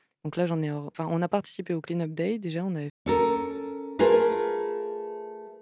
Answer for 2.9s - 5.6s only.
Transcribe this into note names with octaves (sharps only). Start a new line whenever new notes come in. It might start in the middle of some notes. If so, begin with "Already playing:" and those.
C#4 A4 A#4
A3 F4 G#4 A#4 B4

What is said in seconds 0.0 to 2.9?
Donc là, j'en ai enfin, on a participé au Clean Up Day déjà, on avait